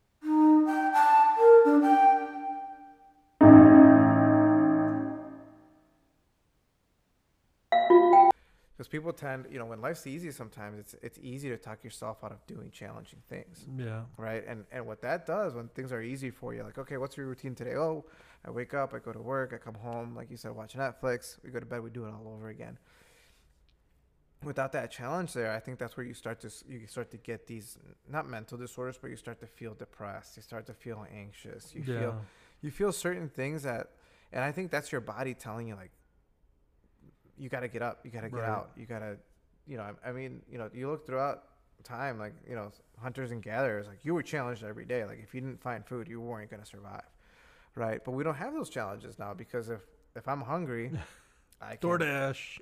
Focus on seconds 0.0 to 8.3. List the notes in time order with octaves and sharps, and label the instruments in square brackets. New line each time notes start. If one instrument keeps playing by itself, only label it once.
[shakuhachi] D#4
G5
A5
A#4
D4
G5
[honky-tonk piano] A1 D#4
[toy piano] F5
F4
G5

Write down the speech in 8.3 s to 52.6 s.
because people tend, you know, when life's easy, sometimes it's it's easy to talk yourself out of doing challenging things, Yeah. right? And and what that does when things are easy for you, like okay, what's your routine today? Oh, I wake up, I go to work, I come home, like you said, watch Netflix. We go to bed, we do it all over again. Without that challenge there, I think that's where you start to you start to get these not mental disorders, but you start to feel depressed. You start to feel anxious. You yeah. feel you feel certain things that and i think that's your body telling you like you got to get up you got to get Right. out you got to you know I, I mean you know you look throughout time like you know hunters and gatherers like you were challenged every day like if you didn't find food you weren't going to survive right but we don't have those challenges now because if if i'm hungry I can't- DoorDash.